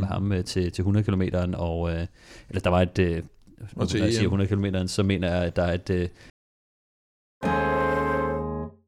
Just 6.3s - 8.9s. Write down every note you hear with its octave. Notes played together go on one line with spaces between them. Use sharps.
D#2 G#3 C#4 A4 C5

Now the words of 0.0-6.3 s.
med ham øh, til, til 100 km, og øh, eller der var et, øh, og til når jeg siger 100 km, så mener jeg, at der er et, øh,